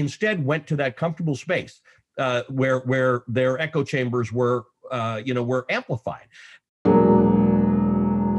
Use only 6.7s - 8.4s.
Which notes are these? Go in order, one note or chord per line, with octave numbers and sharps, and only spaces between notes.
E1 F#3 A#3 D4 G#4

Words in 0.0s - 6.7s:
instead went to that comfortable space uh, where where their echo chambers were, uh, you know, were amplified.